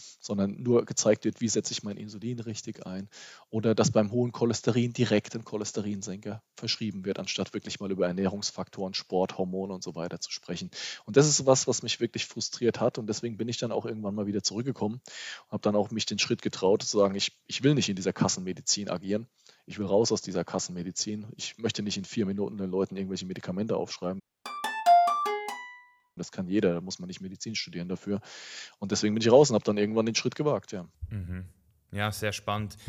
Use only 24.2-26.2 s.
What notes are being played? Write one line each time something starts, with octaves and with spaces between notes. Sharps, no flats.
D6
A5
F5
D6
G#4
B5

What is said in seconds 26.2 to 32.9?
Das kann jeder, da muss man nicht Medizin studieren dafür. Und deswegen bin ich raus und habe dann irgendwann den Schritt gewagt, ja. Mhm. Ja, sehr spannend.